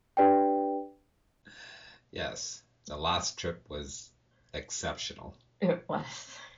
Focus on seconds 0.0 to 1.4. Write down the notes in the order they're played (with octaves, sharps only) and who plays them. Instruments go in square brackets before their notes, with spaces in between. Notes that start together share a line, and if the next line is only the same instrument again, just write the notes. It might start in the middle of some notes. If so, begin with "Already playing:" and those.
[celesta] D4 G4 B4 D5 G5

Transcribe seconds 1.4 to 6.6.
yes, the last trip was exceptional. It was